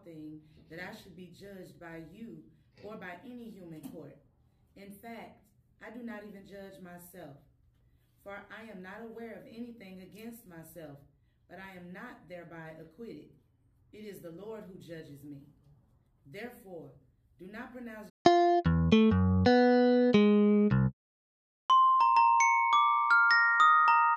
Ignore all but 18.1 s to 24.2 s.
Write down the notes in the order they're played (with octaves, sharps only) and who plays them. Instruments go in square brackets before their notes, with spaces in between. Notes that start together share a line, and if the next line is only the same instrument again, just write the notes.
[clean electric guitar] F4
E2
A3
F#2
B3
G#3
C2
[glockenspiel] C6
A#5
A#5
C#7
D6
F6
A#6
D#6
A#5